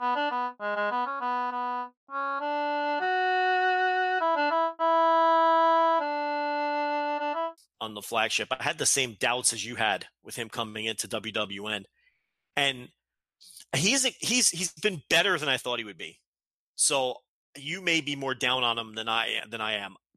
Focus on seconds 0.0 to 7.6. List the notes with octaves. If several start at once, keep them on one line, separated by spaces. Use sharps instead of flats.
B3
D4
B3
G#3
G#3
B3
C#4
B3
B3
C#4
D4
F#4
E4
D4
E4
E4
D4
D4
E4